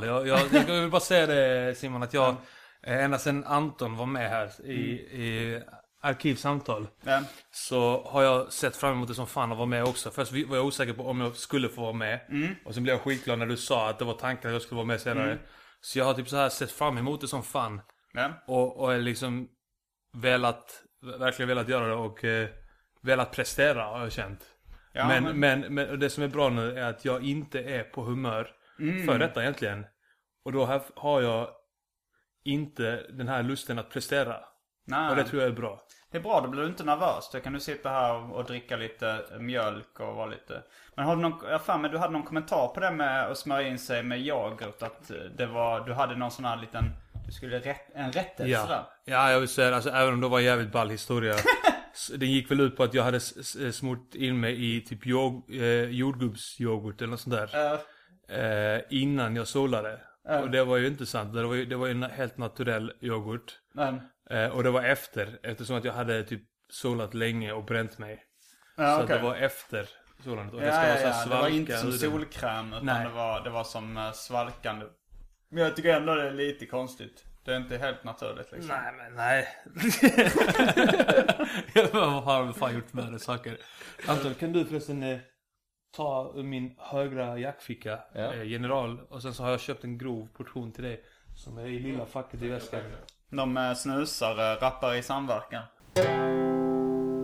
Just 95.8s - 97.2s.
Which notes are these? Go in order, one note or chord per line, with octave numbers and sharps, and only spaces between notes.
F#3
C3 E3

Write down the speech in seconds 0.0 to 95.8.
Jag, jag, jag vill bara säga det Simon att jag, eh, ända sedan Anton var med här i, i Arkivsamtal. Ja. Så har jag sett fram emot det som fan att vara med också. Först var jag osäker på om jag skulle få vara med. Och sen blev jag skitglad när du sa att det var tanken att jag skulle vara med senare. Så jag har typ så här sett fram emot det som fan. Och, och är liksom velat, verkligen velat göra det och eh, velat prestera har jag känt. Ja, men, men- men... Men, det som är bra nu är att jag inte är på humör för detta egentligen. Och då har jag inte den här lusten att prestera. Nej, Och det tror jag är bra. det är bra, då blir du inte nervös. Då kan du sitta här och, dricka lite mjölk och vara lite... Men har du någon, jag har för mig du hade någon kommentar på det med att smörja in sig med yoghurt. Att eh, det var, du hade någon sån här liten, du skulle rätt, en rättelse där. Ja. ja, jag vill säga alltså även om det var en jävligt ball historia. det gick väl ut på att jag hade s- smort in mig i typ jord, eh, jordgubbsyoghurt eller något sånt där. Eh, Eh, innan jag solade. Och det var ju inte sant. Det var ju, det var ju en helt naturell yoghurt. men, Eh, och det var efter. Eftersom att jag hade typ solat länge och bränt mig. ja, så att det var efter solandet. Och det Ja, ska ja, vara så ja. Det var svalka inte som huden. solkräm utan Nej. det var, det var som eh, svalkande. Men jag tycker ändå det är lite konstigt. Det är inte helt naturligt liksom. Nej men nej. Vad har du fan gjort med det saker? Anton kan du förresten eh, ta ur min högra jackficka, Ja. eh, general. Och sen så har jag köpt en grov portion till dig. Som är i lilla facket i väskan. De eh, snusar, eh, rappar i samverkan.